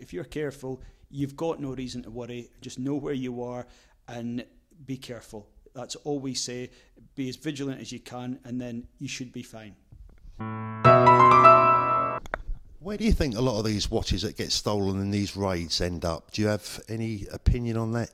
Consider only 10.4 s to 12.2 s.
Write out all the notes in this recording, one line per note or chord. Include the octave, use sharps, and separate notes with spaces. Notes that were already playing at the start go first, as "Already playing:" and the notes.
Already playing: A2
B2 E5 E6
B5
C6
D6
E5 E6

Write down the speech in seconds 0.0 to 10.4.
If you're careful, you've got no reason to worry. Just know where you are and be careful. That's all we say. Be as vigilant as you can, and then you should be fine.